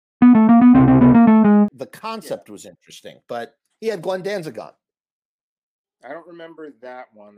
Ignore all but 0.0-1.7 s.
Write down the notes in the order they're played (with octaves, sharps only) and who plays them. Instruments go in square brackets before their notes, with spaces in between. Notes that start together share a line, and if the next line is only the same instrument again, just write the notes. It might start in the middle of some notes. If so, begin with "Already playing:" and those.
[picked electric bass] B3
A3
A#3
B3
C#2 C3 C4
C4
B3
A#3
A3
G#3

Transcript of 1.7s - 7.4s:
The concept yeah. was interesting, but he had Glenn Danzig on. I don't remember that one.